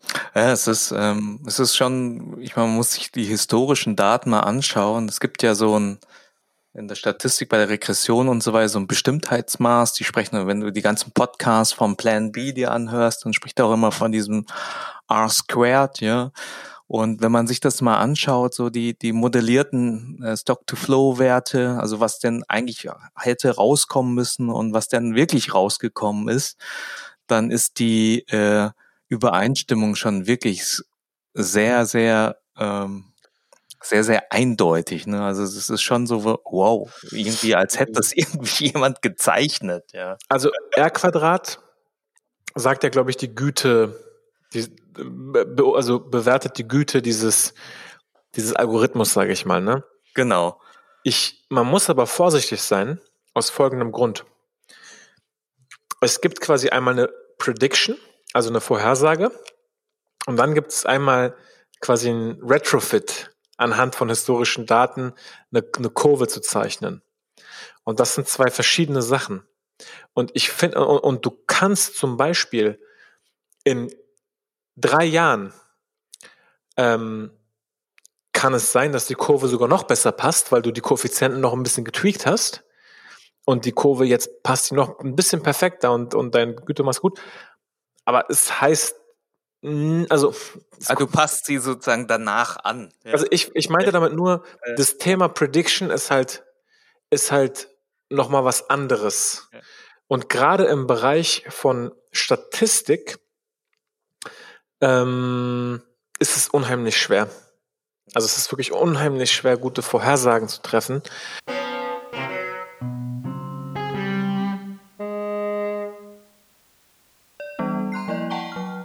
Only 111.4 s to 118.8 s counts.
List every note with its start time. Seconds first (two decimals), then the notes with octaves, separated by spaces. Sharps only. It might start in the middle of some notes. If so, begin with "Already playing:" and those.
111.47 F3 B3 C#4
112.13 C3 E3 A#3
112.29 F#3
112.81 B2
113.24 C#3 F#3 C4
113.76 G#4
113.95 G3
115.00 G#3
117.40 D5
117.59 E3 G3 B3 D4
117.92 A#5 C6 F#6 C7
118.08 F3 A#3 E4 D5 D#5
118.30 F#5 G5 A5 A#5 C#6 G7
118.52 F#3 F6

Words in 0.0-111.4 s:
ja, es ist, ähm, es ist schon, ich meine, man muss sich die historischen Daten mal anschauen. Es gibt ja so ein, in der Statistik bei der Regression und so weiter so ein Bestimmtheitsmaß. Die sprechen, wenn du die ganzen Podcasts vom Plan B dir anhörst, dann spricht er auch immer von diesem R squared, ja. Und wenn man sich das mal anschaut, so die, die modellierten äh, Stock-to-Flow-Werte, also was denn eigentlich hätte rauskommen müssen und was denn wirklich rausgekommen ist, dann ist die äh, Übereinstimmung schon wirklich sehr, sehr ähm, sehr, sehr eindeutig. Ne? Also es ist schon so, wow, irgendwie als hätte das irgendwie jemand gezeichnet. Ja. Also R Quadrat sagt ja, glaube ich, die Güte, die, also bewertet die Güte dieses, dieses Algorithmus, sage ich mal. Ne? Genau. Ich, man muss aber vorsichtig sein, aus folgendem Grund. Es gibt quasi einmal eine Prediction, also eine Vorhersage, und dann gibt es einmal quasi ein Retrofit, anhand von historischen Daten eine, eine Kurve zu zeichnen. Und das sind zwei verschiedene Sachen. Und ich finde, und, und, du kannst zum Beispiel in drei Jahren ähm, kann es sein, dass die Kurve sogar noch besser passt, weil du die Koeffizienten noch ein bisschen getweakt hast. Und die Kurve jetzt passt noch ein bisschen perfekter und, und dein Gütemaß gut. Aber es heißt also, also du passt sie sozusagen danach an. Ja. Also ich, ich meinte damit nur, äh. das Thema Prediction ist halt, ist halt nochmal was anderes. Ja. Und gerade im Bereich von Statistik ähm, ist es unheimlich schwer. Also es ist wirklich unheimlich schwer, gute Vorhersagen zu treffen.